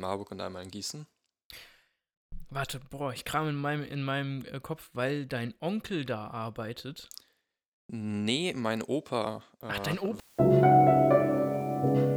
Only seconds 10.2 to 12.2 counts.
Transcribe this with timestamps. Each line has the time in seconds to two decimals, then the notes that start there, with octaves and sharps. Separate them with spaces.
10.39 C#2 C#3 F#3 E5
10.63 F#5
10.87 E5
11.11 D5
11.82 C#3 G#3 B3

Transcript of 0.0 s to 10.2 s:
Marburg und einmal in Gießen. Warte, boah, ich kram in meinem, in meinem äh, Kopf, weil dein Onkel da arbeitet. Nee, mein Opa, äh, Ach, dein Opa.